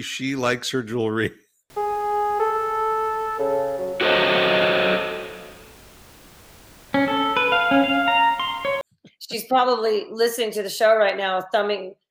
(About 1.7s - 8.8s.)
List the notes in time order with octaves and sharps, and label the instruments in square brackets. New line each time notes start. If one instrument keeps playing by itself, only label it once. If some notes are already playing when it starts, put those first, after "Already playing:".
[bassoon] G#4
A4
C#3
F#3
[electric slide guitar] F#4 A4 C5 C#5 D#5
[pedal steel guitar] C#4
A4
B4
F5
C#4
F5
A#5
C6
C#5